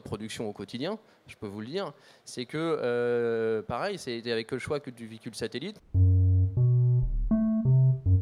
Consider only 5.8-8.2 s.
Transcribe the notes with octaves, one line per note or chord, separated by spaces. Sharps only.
F#2
B2
D1
A3
C3
F#2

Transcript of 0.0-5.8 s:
de production au quotidien, je peux vous le dire, c'est que, pareil, c'était avec le choix que du véhicule satellite.